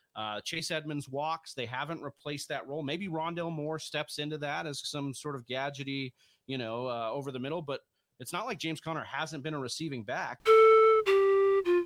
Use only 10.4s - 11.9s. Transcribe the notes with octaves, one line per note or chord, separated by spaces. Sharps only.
A4
G4
F4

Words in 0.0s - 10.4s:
Uh, Chase Edmonds walks. They haven't replaced that role. Maybe Rondale Moore steps into that as some sort of gadgety, you know, uh, over the middle. But it's not like James Conner hasn't been a receiving back.